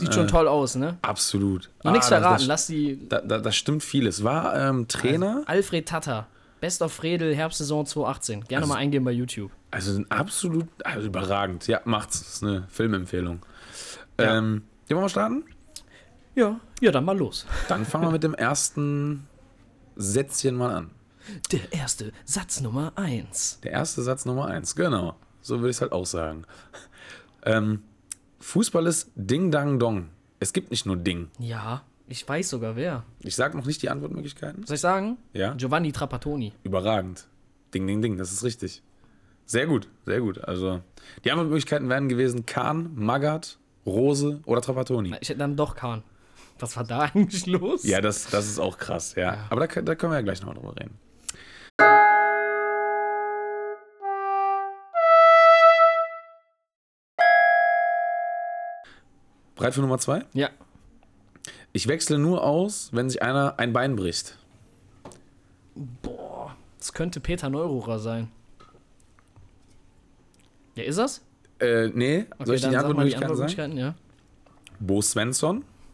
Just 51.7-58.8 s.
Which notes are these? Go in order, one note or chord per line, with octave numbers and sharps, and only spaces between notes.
G#4 D#5 E5 F#6 G#6 C7
G4
E5
E5 F5 G5 G#6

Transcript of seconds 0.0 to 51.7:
Sieht schon Äh, toll aus, ne? Absolut. Noch nichts das- verraten, Das, lass die. da, da, das stimmt vieles. War ähm, Trainer, Alfred Tatter, Best of Fredel, Herbstsaison 2018. Gerne Also- mal eingeben bei YouTube. also absolut also überragend. Ja, macht's. Das ist eine Filmempfehlung. Ja. Ähm, ja, wollen wir starten? Ja, ja, dann mal los. Dann fangen wir mit dem ersten Sätzchen mal an. Der erste Satz Nummer 1. Der erste Satz Nummer eins, genau. So würde ich es halt auch sagen. Ähm, Fußball ist Ding Dang Dong. Es gibt nicht nur Ding. Ja, ich weiß sogar wer. Ich sage noch nicht die Antwortmöglichkeiten. Soll ich sagen? Ja. Giovanni Trapattoni. Überragend. Ding, ding, ding, das ist richtig. Sehr gut, sehr gut. Also, die Antwortmöglichkeiten wären gewesen Kahn, Magath, Rose oder Trapattoni. Ich hätte dann doch Kahn. Was war da eigentlich los? Ja, das, das ist auch krass, ja. Ja. Aber da, da können wir ja gleich nochmal drüber reden.